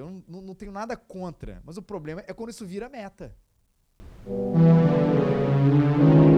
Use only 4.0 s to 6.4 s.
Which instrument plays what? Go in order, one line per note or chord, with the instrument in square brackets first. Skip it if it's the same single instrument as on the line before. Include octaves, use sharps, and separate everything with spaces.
[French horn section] B2 G3 B3
[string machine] E3
D3
C#3
C#3
D3
[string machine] D#3 [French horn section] E3 G#3 C#4 F4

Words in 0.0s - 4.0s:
Eu não, não, tenho nada contra, mas o problema é quando isso vira meta.